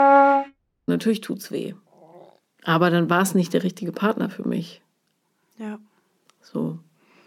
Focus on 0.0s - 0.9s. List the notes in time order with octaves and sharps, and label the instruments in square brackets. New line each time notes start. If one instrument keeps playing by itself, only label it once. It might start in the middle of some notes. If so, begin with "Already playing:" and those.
Already playing: [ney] C#4